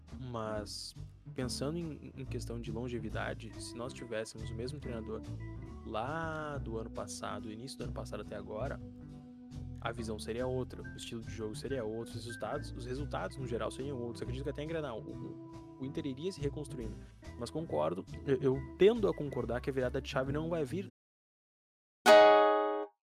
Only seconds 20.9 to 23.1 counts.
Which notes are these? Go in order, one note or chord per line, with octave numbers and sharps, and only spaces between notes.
D#4 G#4 C#5 F#5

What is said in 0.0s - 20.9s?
mas pensando em, em, questão de longevidade, se nós tivéssemos o mesmo treinador lá do ano passado, início do ano passado até agora, a visão seria outra, o estilo de jogo seria outro, os resultados, os resultados no geral seriam outros. Eu acredito que até em Grenal o, o Inter iria se reconstruindo. Mas concordo, eu, eu, tendo a concordar que a virada de chave não vai vir